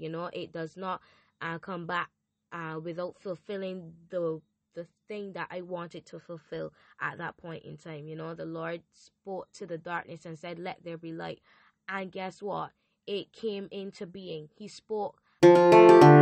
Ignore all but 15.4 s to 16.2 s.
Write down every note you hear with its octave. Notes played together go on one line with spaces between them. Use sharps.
F3
F4
A3
G4
D3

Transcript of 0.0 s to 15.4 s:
You know, it does not uh, come back uh, without fulfilling the the thing that I wanted to fulfill at that point in time. You know, the Lord spoke to the darkness and said, Let there be light. And guess what? It came into being. He spoke